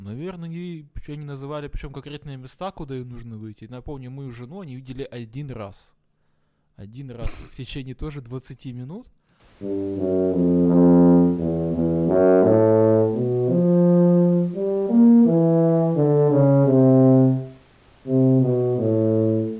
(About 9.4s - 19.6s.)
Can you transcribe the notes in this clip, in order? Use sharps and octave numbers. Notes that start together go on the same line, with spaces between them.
G2
F#2
F2
F2
E2
E2
F#2
A2
B2
F3
G3
A#3
E3
D3
C#3
C3
C3
B2
A2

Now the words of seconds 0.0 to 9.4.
Наверное, ей, они называли, причем конкретные места, куда ей нужно выйти. Напомню, мою жену они видели один раз. Один раз в течение тоже 20 минут.